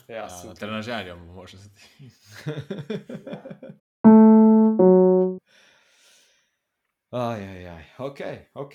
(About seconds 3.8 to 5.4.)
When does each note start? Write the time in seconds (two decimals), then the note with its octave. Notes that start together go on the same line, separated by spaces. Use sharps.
4.04 A3
4.79 F#3